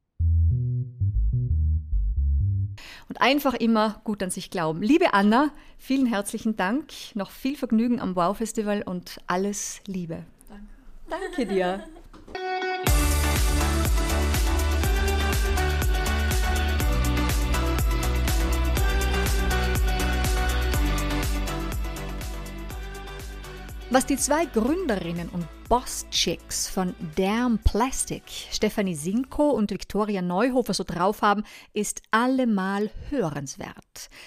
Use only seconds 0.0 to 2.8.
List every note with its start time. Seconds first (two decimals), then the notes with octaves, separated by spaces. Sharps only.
0.20 E2
0.51 B2
1.01 G2
1.15 G#1
1.33 B2
1.50 D#2
1.92 G1
2.17 C#2
2.40 G2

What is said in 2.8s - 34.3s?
und einfach immer gut an sich glauben. Liebe Anna, vielen herzlichen Dank, noch viel Vergnügen am Wow Festival und alles Liebe. Danke. Danke dir. Was die zwei Gründerinnen und Boss-Chicks von Damn Plastic, Stephanie Sinko und Viktoria Neuhofer so drauf haben, ist allemal hörenswert.